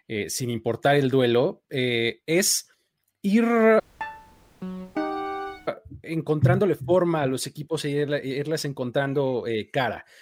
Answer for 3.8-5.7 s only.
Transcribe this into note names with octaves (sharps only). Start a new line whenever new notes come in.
A5
F#3
D#4 G4 F#5